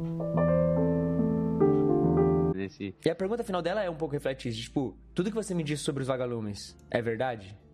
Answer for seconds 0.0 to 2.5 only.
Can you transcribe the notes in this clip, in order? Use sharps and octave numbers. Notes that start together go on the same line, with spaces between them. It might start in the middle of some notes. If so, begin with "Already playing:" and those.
Already playing: E3
D5
E2 D5
C5
C4 A4
A3
D3 G4
F4
E2
G4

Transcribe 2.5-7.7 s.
Nesse... E a pergunta final dela é um pouco refletida, tipo, tudo que você me disse sobre os vagalumes é verdade?